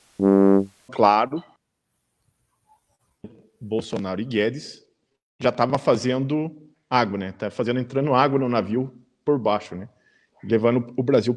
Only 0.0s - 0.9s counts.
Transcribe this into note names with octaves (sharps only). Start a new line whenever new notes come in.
G2